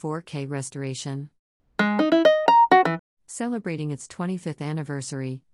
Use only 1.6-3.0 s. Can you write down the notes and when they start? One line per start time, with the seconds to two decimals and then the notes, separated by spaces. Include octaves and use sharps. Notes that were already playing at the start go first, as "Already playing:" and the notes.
1.79 G#3
1.99 D#4
2.12 E4
2.25 D#5
2.48 A#5
2.71 F#4
2.85 E3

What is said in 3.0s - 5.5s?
Celebrating its 25th anniversary,